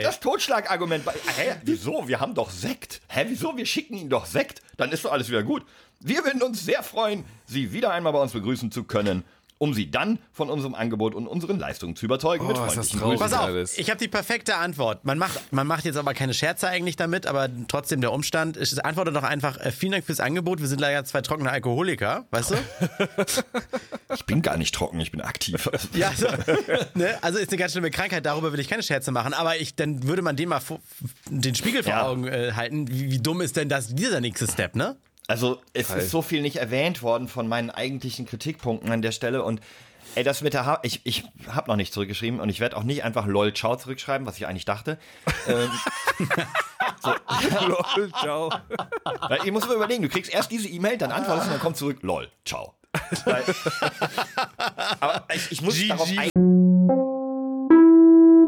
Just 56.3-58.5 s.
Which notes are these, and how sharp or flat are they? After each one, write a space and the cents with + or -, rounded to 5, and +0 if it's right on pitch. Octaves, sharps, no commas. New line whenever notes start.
F#3 -30
C4 +20
E4 -5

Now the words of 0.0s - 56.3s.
Das Totschlagargument. bei- Hä, wieso? Wir haben doch Sekt. Hä, wieso? Wir schicken Ihnen doch Sekt. Dann ist doch alles wieder gut. Wir würden uns sehr freuen, Sie wieder einmal bei uns begrüßen zu können, um Sie dann von unserem Angebot und unseren Leistungen zu überzeugen. mit Oh, ist das freundlichen. Grüßen. Pass auf, alles. ich habe die perfekte Antwort. Man macht, man macht jetzt aber keine Scherze eigentlich damit, aber trotzdem der Umstand. Ich antworte doch einfach, äh, vielen Dank fürs Angebot. Wir sind leider zwei trockene Alkoholiker, weißt du? Ich bin gar nicht trocken, ich bin aktiv. Ja, also, ne? also ist eine ganz schlimme Krankheit, darüber will ich keine Scherze machen, aber ich, dann würde man dem mal vor, den Spiegel vor Ja. Augen äh, halten. Wie, wie dumm ist denn das, dieser nächste Step, ne? Also es ist so viel nicht erwähnt worden von meinen eigentlichen Kritikpunkten an der Stelle und ey, das mit der ha ich, ich habe noch nicht zurückgeschrieben und ich werde auch nicht einfach lol ciao zurückschreiben, was ich eigentlich dachte. ähm, Lol, ciao. weil ihr muss mir überlegen, du kriegst erst diese E-Mail, dann antwortest du und dann kommt zurück lol ciao. Aber ich, ich muss GG, darauf eingehen.